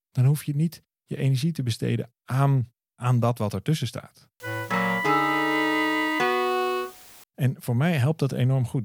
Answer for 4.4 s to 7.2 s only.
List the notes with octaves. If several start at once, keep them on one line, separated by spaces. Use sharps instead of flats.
A2 B4
A#2 F#3 A#3 B5
D3 D#4 G#4
B3 F#4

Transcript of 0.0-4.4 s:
Dan hoef je niet je energie te besteden aan, aan dat wat ertussen staat.